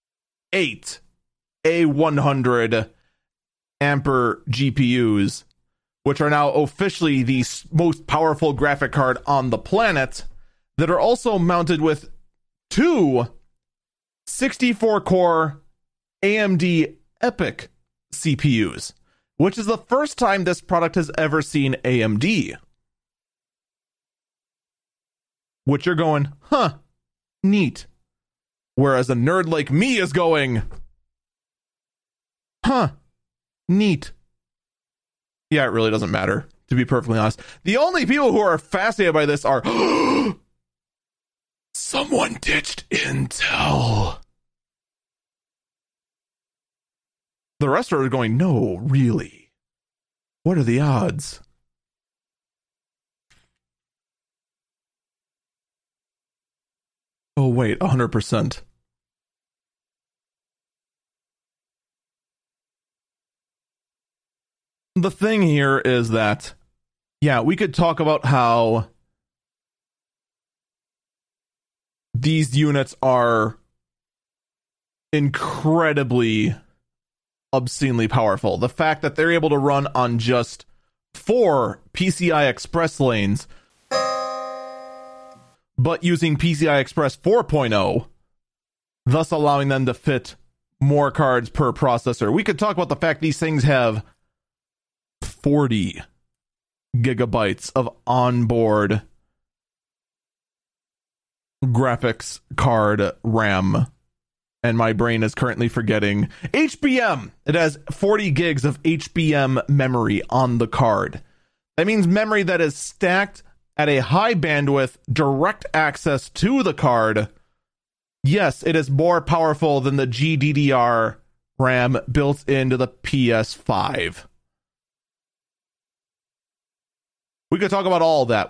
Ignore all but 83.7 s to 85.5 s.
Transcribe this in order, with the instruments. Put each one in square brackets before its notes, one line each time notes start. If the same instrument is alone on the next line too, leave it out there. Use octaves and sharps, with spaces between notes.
[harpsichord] C4 C#5 D#5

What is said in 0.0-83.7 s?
eight A100 Ampere GPUs, which are now officially the most powerful graphic card on the planet, that are also mounted with two 64 core AMD EPYC CPUs which is the first time this product has ever seen AMD. Which you're going, huh, neat. Whereas a nerd like me is going, huh, neat. Yeah, it really doesn't matter, to be perfectly honest. The only people who are fascinated by this are someone ditched Intel. The rest are going, no, really. What are the odds? Oh, wait, 100%. the thing here is that, yeah, we could talk about how these units are incredibly obscenely powerful. The fact that they're able to run on just four PCI Express lanes,